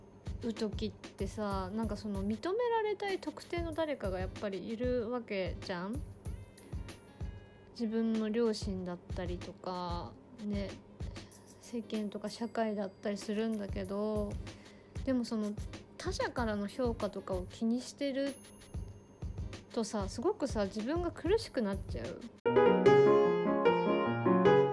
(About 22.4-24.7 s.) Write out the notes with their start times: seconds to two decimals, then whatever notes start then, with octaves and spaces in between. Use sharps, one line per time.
22.46 B2 A#4
22.56 G#4 B4
22.66 F#3 B3 D#4 A#4
22.86 C#3 G#4
23.06 G#3 C#4 F4
23.25 F3
23.45 G#3 C#4 F4
23.65 F3 A#4
23.86 G#3 C#4 F4
24.06 A#2
24.25 F#3 C#4 F4
24.45 C#3 G#4 B4